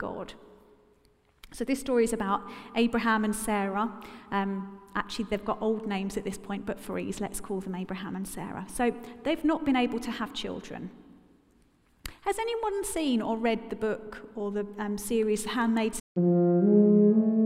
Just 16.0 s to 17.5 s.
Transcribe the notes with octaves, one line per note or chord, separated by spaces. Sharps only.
F3
G#3
A3